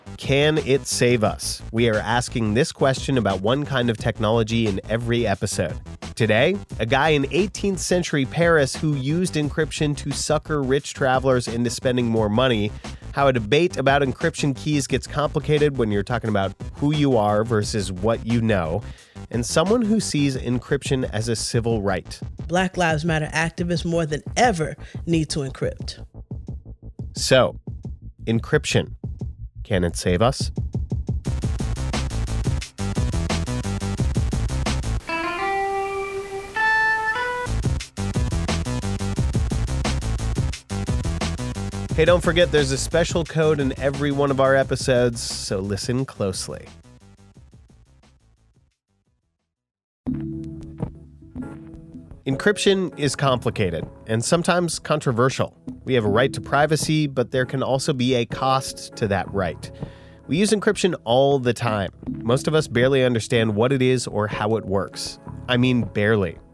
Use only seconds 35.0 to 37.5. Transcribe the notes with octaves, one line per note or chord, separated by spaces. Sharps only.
E4
F4
G4
A4
B4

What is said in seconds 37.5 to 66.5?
Hey, don't forget there's a special code in every one of our episodes, so listen closely. Encryption is complicated and sometimes controversial. We have a right to privacy, but there can also be a cost to that right. We use encryption all the time. Most of us barely understand what it is or how it works. I mean, barely.